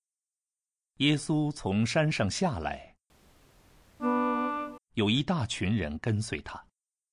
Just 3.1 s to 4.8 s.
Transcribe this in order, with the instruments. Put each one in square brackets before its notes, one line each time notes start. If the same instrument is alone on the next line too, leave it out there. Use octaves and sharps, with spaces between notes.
[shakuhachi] B3 [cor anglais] D4